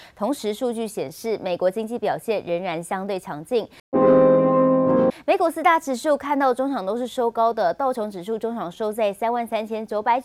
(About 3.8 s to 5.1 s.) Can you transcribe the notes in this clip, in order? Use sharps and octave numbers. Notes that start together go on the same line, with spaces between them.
E3 G#3 B3 C4 D#4 G4
C4
C3 D#3 F#3 A#3